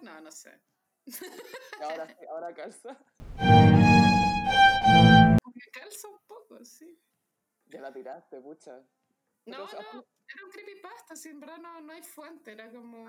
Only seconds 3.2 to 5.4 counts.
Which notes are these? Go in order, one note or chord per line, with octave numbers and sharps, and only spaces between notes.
A1 G2 D#3 F#3 A#3 G5
G#5
G5
A#1 A2 E3 G5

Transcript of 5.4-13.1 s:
Me calza un poco, sí. Ya la tiraste, pucha. No, no, era un creepypasta, sin verdad no, no hay fuente, era como...